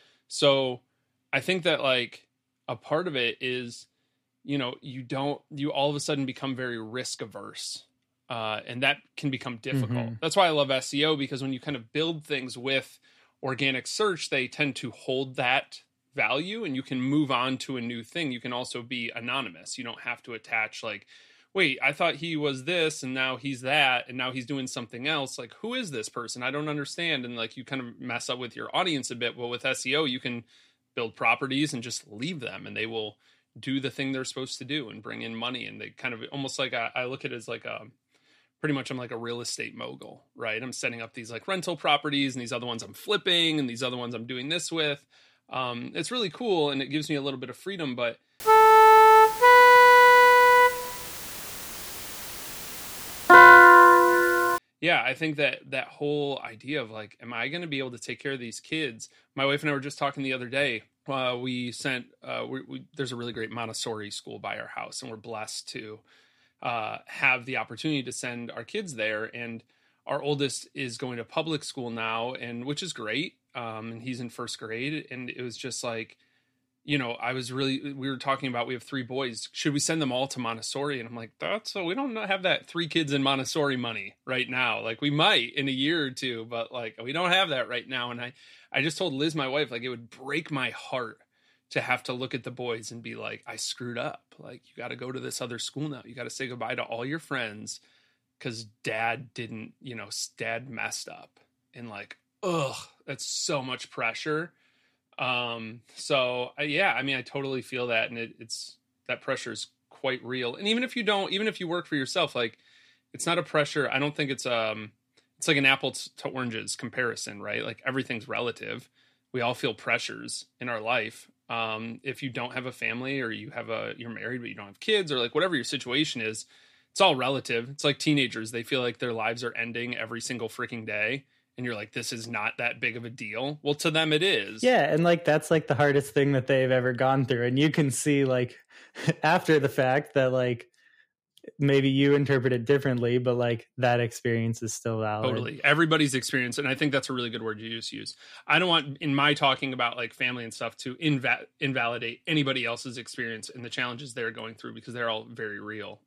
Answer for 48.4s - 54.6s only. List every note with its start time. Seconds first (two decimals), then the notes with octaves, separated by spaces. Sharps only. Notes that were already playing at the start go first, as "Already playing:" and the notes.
48.47 A4
49.42 B4
53.30 F4 B4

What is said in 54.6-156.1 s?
yeah, I think that that whole idea of like, am I going to be able to take care of these kids? My wife and I were just talking the other day. Uh, we sent uh, we, we, there's a really great Montessori school by our house, and we're blessed to uh, have the opportunity to send our kids there. And our oldest is going to public school now, and which is great. Um, and he's in first grade, and it was just like you know, I was really, we were talking about, we have three boys. Should we send them all to Montessori? And I'm like, that's so we don't have that three kids in Montessori money right now. Like we might in a year or two, but like we don't have that right now. And I, I just told Liz, my wife, like it would break my heart to have to look at the boys and be like, I screwed up. Like you got to go to this other school now. You got to say goodbye to all your friends because dad didn't, you know, dad messed up. And like, ugh, that's so much pressure um, so uh, yeah, I mean, I totally feel that, and it, it's that pressure is quite real. And even if you don't, even if you work for yourself, like it's not a pressure. I don't think it's um, it's like an apples to oranges comparison, right? Like everything's relative. We all feel pressures in our life. Um, if you don't have a family or you have a you're married but you don't have kids or like whatever your situation is, it's all relative. It's like teenagers; they feel like their lives are ending every single freaking day and you're like this is not that big of a deal. Well to them it is. Yeah and like that's like the hardest thing that they've ever gone through. And you can see like after the fact that like maybe you interpret it differently but like that experience is still valid. Totally. Everybody's experience and i think that's a really good word you just use i don't want in my talking about like family and stuff to inva- invalidate anybody else's experience and the challenges they're going through because they're all very real.